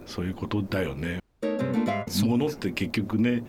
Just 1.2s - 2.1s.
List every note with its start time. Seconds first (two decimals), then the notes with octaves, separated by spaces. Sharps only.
1.42 A3 D#4 A#4 C#5
1.59 G2 C3 G#3 C4 C#4
1.73 A3 A#3 D4 F4
1.86 G#2 G3 G#3 E5 F5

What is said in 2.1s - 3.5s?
そう物って結局ね。